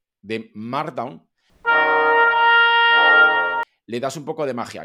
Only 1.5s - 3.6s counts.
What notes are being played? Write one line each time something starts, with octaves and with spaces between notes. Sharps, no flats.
F#2 D#3 A#4
A#4
F2 D#3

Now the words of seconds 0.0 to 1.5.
de Markdown,